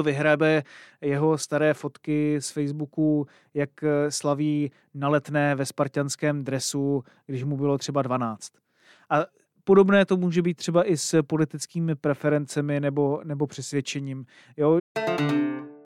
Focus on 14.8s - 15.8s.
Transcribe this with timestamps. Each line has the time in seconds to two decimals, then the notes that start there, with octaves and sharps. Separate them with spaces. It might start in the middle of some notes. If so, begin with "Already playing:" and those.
14.96 A3
15.07 F3
15.18 D3
15.29 C3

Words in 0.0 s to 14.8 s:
vyhrabe jeho staré fotky z Facebooku, jak slaví na letné ve spartianském dresu, když mu bylo třeba 12. A podobné to může být třeba i s politickými preferencemi nebo, nebo přesvědčením. Jo?